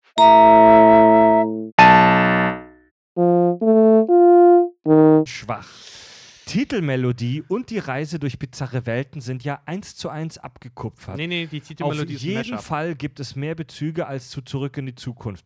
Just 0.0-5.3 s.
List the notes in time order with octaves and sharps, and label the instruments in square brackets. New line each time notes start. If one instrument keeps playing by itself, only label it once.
[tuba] A2 [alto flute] E5 [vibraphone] A#5
[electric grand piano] B1 A5 D#7
[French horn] F3
A3
F4
D#3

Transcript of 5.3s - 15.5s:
schwach. Titelmelodie und die Reise durch bizarre Welten sind ja eins zu eins abgekupfert. Nee, nee, die Auf Titelmelodie ist ein jeden. Fall gibt es mehr Bezüge als zu Zurück in die Zukunft.